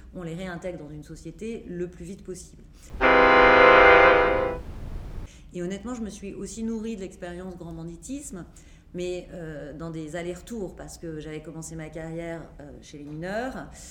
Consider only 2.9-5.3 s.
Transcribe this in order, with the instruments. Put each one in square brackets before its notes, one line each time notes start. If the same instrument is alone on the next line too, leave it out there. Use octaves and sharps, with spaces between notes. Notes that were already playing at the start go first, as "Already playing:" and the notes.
[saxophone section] C3 E3 F3 G#3 C4 B4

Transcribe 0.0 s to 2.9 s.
on les réintègre dans une société le plus vite possible.